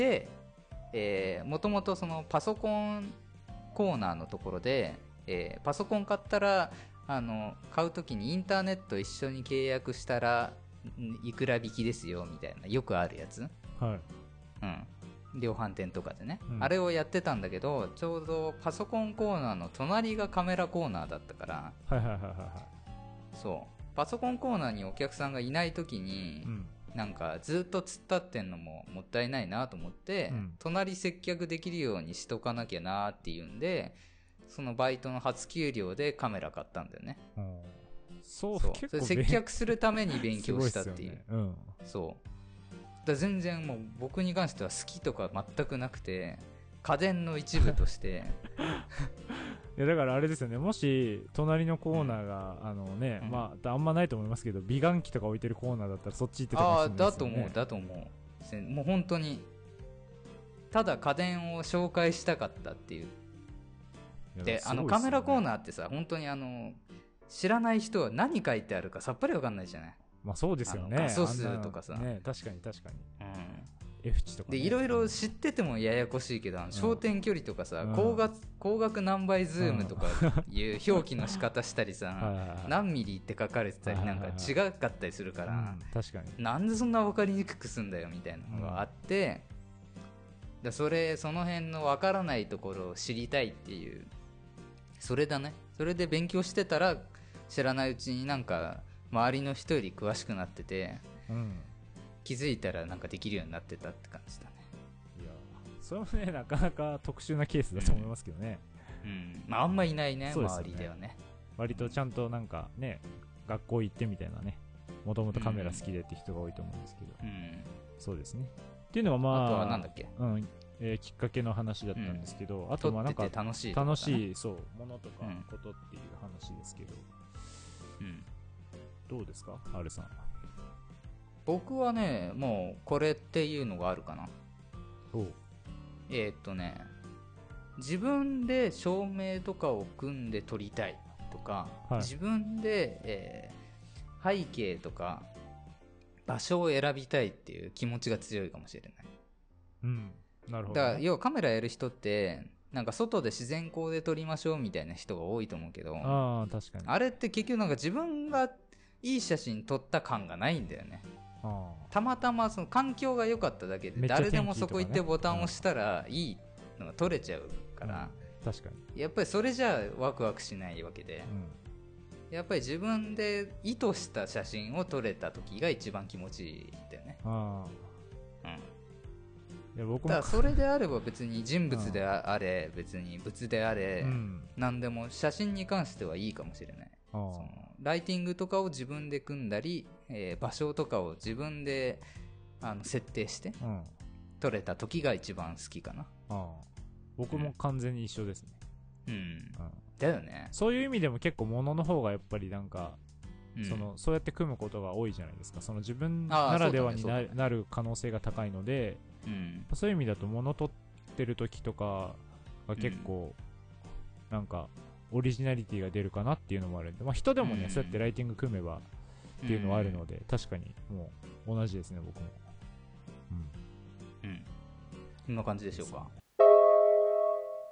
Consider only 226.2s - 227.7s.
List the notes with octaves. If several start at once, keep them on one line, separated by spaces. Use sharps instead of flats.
G#4 C5 D#5 E5 C#6